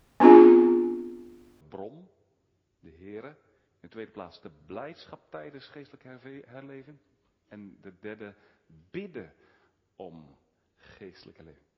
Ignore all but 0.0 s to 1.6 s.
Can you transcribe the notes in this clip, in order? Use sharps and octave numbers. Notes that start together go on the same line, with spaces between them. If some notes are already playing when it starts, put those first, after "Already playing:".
B3 C4 D4 F4 G#4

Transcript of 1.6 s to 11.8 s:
bron, de Here. In de tweede plaats de blijdschap tijdens geestelijke herleving. En de derde, bidden om geestelijke herleving.